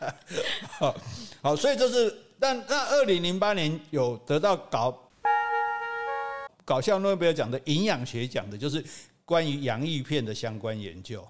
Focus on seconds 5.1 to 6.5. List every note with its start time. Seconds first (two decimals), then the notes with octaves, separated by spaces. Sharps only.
5.25 A#4 G#5
5.52 A#4
5.80 A#4
6.07 C#5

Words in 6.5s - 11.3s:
搞笑诺贝尔奖的营养学奖的，就是关于洋芋片的相关研究。